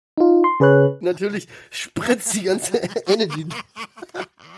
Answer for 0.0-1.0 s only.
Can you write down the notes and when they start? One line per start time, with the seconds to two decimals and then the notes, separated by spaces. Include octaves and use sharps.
0.18 D#4 F4
0.44 C6
0.60 C#3 G#4 B4 C#5 F#6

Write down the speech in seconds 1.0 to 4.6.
natürlich, spritzt die ganze Energy.